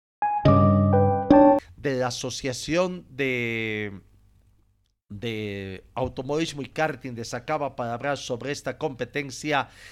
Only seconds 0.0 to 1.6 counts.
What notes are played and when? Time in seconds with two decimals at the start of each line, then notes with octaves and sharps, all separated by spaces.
0.22 G#5
0.45 G2 C#3 D#5 D6
0.93 B4 G5
1.30 D4 C#5 G5 A5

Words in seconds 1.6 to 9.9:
de la Asociación de, de Automovilismo y Karting de Sacaba para hablar sobre esta competencia